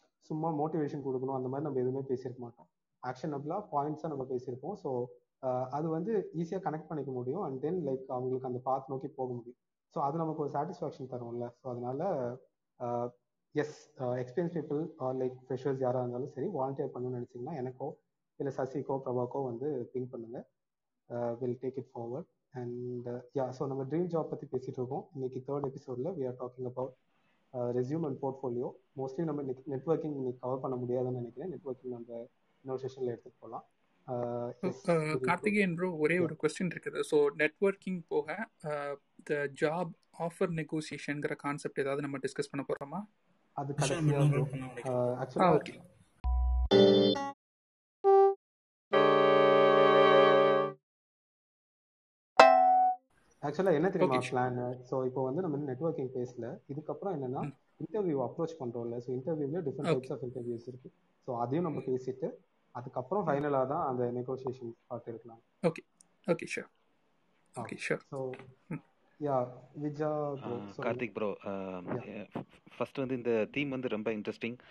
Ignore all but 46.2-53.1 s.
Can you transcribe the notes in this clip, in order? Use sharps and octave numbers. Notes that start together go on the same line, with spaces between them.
B1
C#2 A#2 G3 D4 A4 C5
C#4
G4
D3 G#3 G4 C#5
C4 E5 F#5